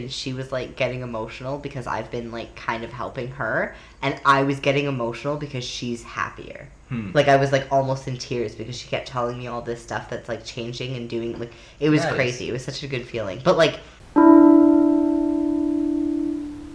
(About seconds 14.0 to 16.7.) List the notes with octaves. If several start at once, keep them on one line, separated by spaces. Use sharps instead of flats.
D4 E4